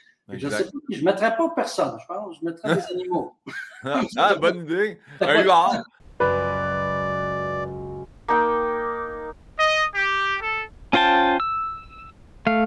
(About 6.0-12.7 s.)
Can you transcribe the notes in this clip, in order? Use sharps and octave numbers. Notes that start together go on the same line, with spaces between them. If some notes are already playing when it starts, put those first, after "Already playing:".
C#2 F#2 B4 D5
A#3 D#4 G5
D#5
G4
A4
C#4 F4 C5 G5 A5
E6
A3 F5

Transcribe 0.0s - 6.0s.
Je ne je mettrais pas personne, je pense. Je mettrais des animaux. ah, bonne idée. Un huard.